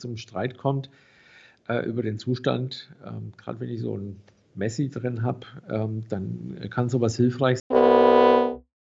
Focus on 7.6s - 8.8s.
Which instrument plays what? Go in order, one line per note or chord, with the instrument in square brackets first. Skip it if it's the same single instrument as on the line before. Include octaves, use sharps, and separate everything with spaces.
[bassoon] C2 [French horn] B3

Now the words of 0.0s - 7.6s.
zum Streit kommt äh, über den Zustand, äh, gerade wenn ich so ein Messi drin habe, ähm, dann kann sowas hilfreich